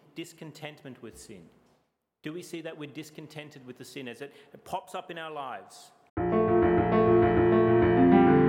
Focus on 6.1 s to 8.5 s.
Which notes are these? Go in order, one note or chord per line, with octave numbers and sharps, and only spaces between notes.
A#1
A3
A#2
A#1
A#1
A3
A#2
A#1
A#1
A3
A#2
A#1
F2
G3
D3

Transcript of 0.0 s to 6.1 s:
discontentment with sin? Do we see that we're discontented with the sin as it pops up in our lives?